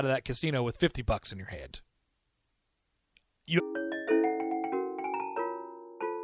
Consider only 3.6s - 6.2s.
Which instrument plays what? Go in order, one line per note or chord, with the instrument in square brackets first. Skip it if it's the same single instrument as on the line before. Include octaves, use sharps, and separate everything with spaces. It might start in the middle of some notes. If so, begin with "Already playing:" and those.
Already playing: [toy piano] C#4 E4 G#4
C#5
D#5
C#4 E4 A4 C5 E5
F#5
G5
F#5
G5
C#4 F#4 A#4
G5
G#5
A#5
A5
F4 A#4 C#5 A#5
F4 A4 C5 A5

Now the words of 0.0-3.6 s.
of that casino with fifty bucks in your hand. You